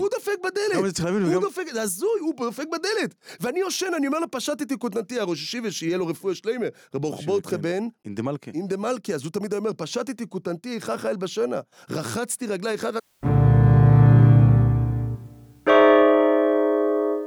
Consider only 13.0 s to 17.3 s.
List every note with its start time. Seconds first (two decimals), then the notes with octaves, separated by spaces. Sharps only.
13.23 C2 A#2 D3
15.67 D#4 G#4 C5 D5 E5 C#6